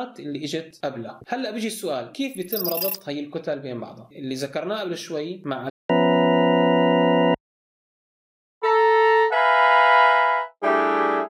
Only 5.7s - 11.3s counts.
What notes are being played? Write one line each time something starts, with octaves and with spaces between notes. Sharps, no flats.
F3 B3 C#4 B4 E5 A#5
A4 A#5
B4 E5 F5 G#5 A#5 B5
G3 A3 D4 E4 G4 G#4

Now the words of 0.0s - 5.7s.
اللي إجت قبلها. هلأ بيجي السؤال كيف بيتم ربط هي الكتل بين بعضها؟ اللي ذكرناه قبل شوي مع